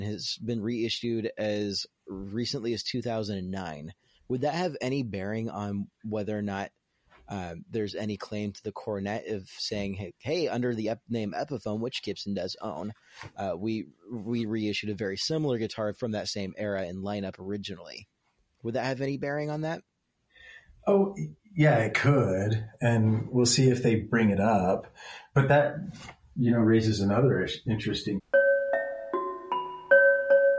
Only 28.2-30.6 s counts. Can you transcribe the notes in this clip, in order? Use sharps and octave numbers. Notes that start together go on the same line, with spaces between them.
C#5
E5
F#4
B5
C#5
C#5